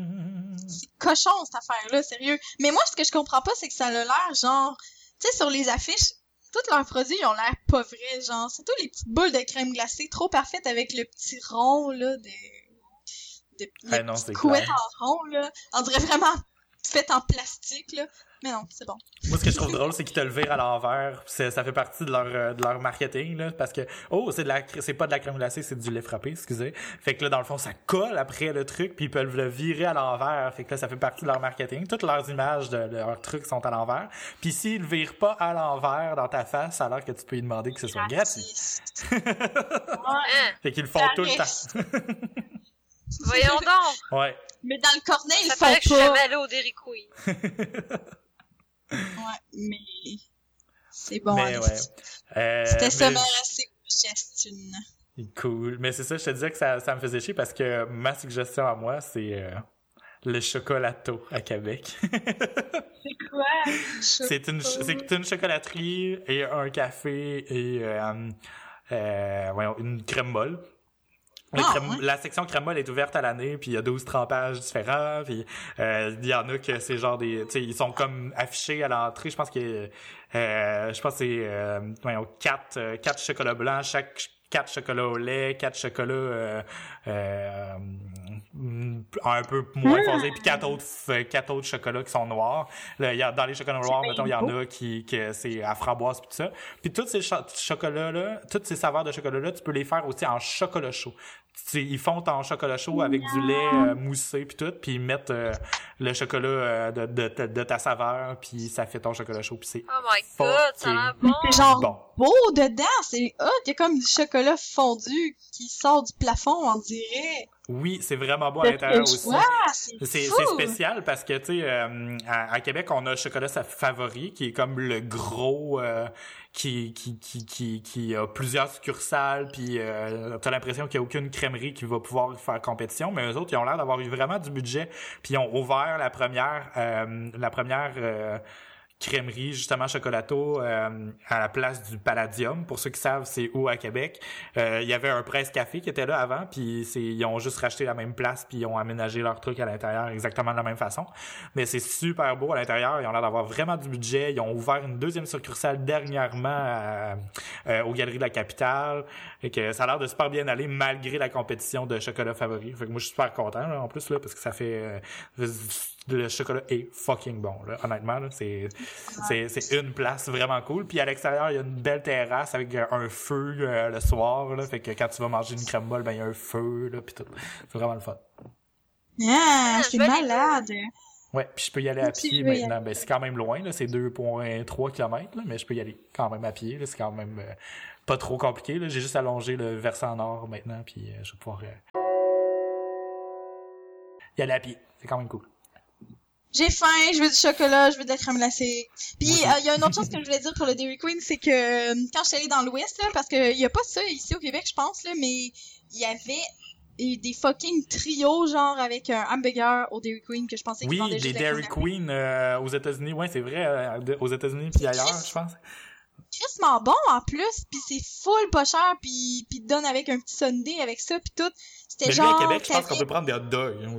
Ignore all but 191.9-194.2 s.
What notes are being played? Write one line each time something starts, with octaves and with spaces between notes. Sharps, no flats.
E4 F#4 C5 C#5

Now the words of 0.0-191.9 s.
C'est cochon cette affaire-là, sérieux. Mais moi, ce que je comprends pas, c'est que ça a l'air genre, tu sais, sur les affiches, tous leurs produits ils ont l'air pas vrais, genre, surtout les petites boules de crème glacée, trop parfaites avec le petit rond là de, de Ah non, c'est couette clair. en rond là. On dirait vraiment fait en plastique là. Mais non, c'est bon. Moi, ce que je trouve drôle, c'est qu'ils te le virent à l'envers. Ça fait partie de leur euh, de leur marketing là, parce que oh, c'est de la c'est pas de la crème glacée, c'est du lait frappé, excusez. Fait que là, dans le fond, ça colle après le truc, puis ils peuvent le virer à l'envers. Fait que là, ça fait partie de leur marketing. Toutes leurs images de leurs trucs sont à l'envers. Puis s'ils le virent pas à l'envers dans ta face, alors que tu peux y demander que ce soit gratuit. Fait qu'ils le font tout le temps. Voyons donc. Ouais. Mais dans le cornet, ils Ça font que je suis jamais allée au Dairy Queen. Ouais, mais c'est bon. mais allez. ouais. Euh, C'était ça mais- ma suggestion. Cool. Mais c'est ça, je te disais que ça, ça me faisait chier parce que ma suggestion à moi, c'est euh, le chocolato à Québec. C'est quoi? c'est une c'est une chocolaterie et un café et euh, euh, voyons, une crème molle. Ah, crème- ouais. La section crème molle est ouverte à l'année, puis il y a 12 trempages différents, puis euh, il y en a que c'est genre des, tu sais, ils sont comme affichés à l'entrée. Je pense que, euh, je pense que c'est, euh, quatre, euh, quatre chocolats blancs, chaque quatre chocolats au lait, quatre chocolats euh, euh, un peu moins foncés, puis quatre autres quatre autres chocolats qui sont noirs. Là, il y a dans les chocolats noirs, mettons, il y en a qui que c'est à framboise puis tout ça. Puis tous ces cho- chocolats là, toutes ces saveurs de chocolat là, tu peux les faire aussi en chocolat chaud. Tu sais, ils font en chocolat chaud avec du lait euh, moussé puis tout, puis ils mettent euh, le chocolat euh, de, de, de, de ta saveur, puis ça fait ton chocolat chaud, puis c'est Oh my god, ça a l'air bon. C'est genre bon. beau dedans, c'est hot, il y a comme du chocolat fondu qui sort du plafond, on dirait. Oui, c'est vraiment bon à l'intérieur aussi. C'est spécial parce que tu sais euh, à, à Québec on a le chocolat sa- favori qui est comme le gros euh, qui, qui qui qui qui a plusieurs succursales puis euh, t'as l'impression qu'il y a aucune crèmerie qui va pouvoir faire compétition mais eux autres ils ont l'air d'avoir eu vraiment du budget puis ils ont ouvert la première euh, la première euh, crèmerie justement chocolato euh, à la place du Palladium. Pour ceux qui savent, c'est où à Québec. Euh, Il y avait un presse café qui était là avant, puis c'est ils ont juste racheté la même place puis ils ont aménagé leur truc à l'intérieur exactement de la même façon. Mais c'est super beau à l'intérieur. Ils ont l'air d'avoir vraiment du budget. Ils ont ouvert une deuxième succursale dernièrement à- euh, aux Galeries de la Capitale et que ça a l'air de super bien aller malgré la compétition de chocolat favori. Fait que moi je suis super content là, en plus là parce que ça fait euh, le chocolat est fucking bon là, honnêtement là, c'est c'est c'est une place vraiment cool. Puis à l'extérieur il y a une belle terrasse avec euh, un feu euh, le soir là. Fait que quand tu vas manger une crème molle ben il y a un feu là puis tout. C'est vraiment le fun. Ah, je suis je les malade. ouais puis je peux y aller à pied maintenant. Ben c'est quand même loin là. C'est 2.3 km là mais je peux y aller quand même à pied là. C'est quand même euh, pas trop compliqué là. J'ai juste allongé le versant nord maintenant puis euh, je vais pouvoir euh,